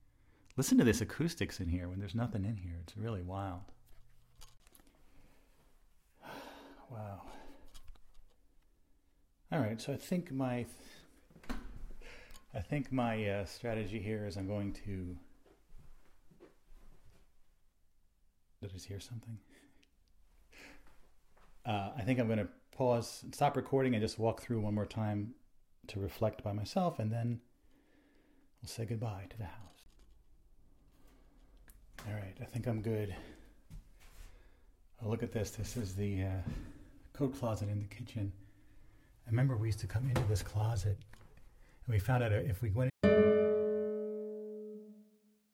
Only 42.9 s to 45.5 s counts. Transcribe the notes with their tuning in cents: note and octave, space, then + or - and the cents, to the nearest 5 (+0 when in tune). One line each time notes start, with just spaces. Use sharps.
G#3 +45 D5 +15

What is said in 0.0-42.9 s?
Listen to this acoustics in here when there's nothing in here. It's really wild. wow. All right, so I think my I think my uh, strategy here is I'm going to Did I just hear something? Uh, I think I'm going to pause, stop recording, and just walk through one more time to reflect by myself, and then I'll say goodbye to the house. All right, I think I'm good. Oh, look at this. This is the uh, coat closet in the kitchen. I remember we used to come into this closet, and we found out if we went